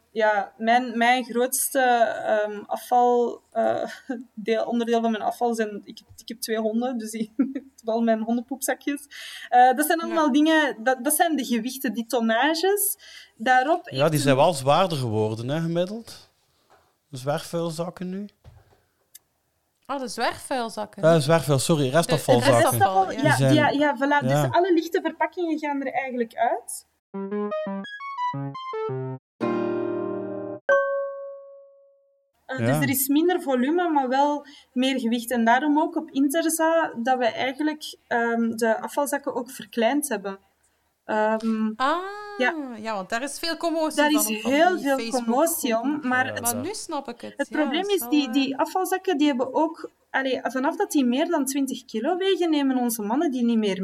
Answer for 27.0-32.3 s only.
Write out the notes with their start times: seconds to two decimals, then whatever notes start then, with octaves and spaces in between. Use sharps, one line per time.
27.14 G3
27.31 G#3
27.51 D#5
27.67 G3
27.84 G#6
28.00 C#6
28.18 B5
28.34 C#3
28.54 C6
28.73 A4
28.89 C3
29.41 G2 A#2 G3 D#4 F4
30.69 C#5 C#6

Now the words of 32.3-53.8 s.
Uh, Ja. Dus er is minder volume, maar wel meer gewicht. En daarom ook op Interza dat we eigenlijk ehm, de afvalzakken ook verkleind hebben. Ehm, Ah, Ja. ja. want daar is veel commotie daar is heel die veel commotie om, maar Ja, het Maar nu snap ik het. Het Ja, probleem is, wel, die, eh, die afvalzakken die hebben ook... Allee, vanaf dat die meer dan 20 kilo wegen, nemen onze mannen die niet meer